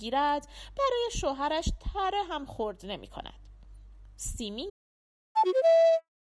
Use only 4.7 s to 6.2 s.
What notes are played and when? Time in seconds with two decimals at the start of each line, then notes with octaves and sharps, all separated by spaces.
5.36 A5
5.45 F#4
5.54 C5
5.63 E5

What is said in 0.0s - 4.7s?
گیرد برای شوهرش تره هم خورد نمی کند. سیمین